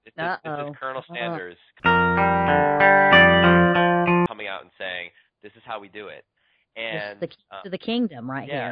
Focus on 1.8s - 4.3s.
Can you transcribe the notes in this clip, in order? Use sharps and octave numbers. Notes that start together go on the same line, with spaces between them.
F2 A#4
G3
D3
G3
F2 D5
F3
F3
F3